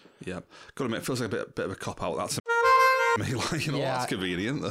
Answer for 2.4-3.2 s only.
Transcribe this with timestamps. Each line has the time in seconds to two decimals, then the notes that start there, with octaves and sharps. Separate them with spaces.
2.49 A#4
2.63 C5
2.78 C5
2.95 A#4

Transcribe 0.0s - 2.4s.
Yeah, got to admit, it feels like a bit, bit of a cop out that to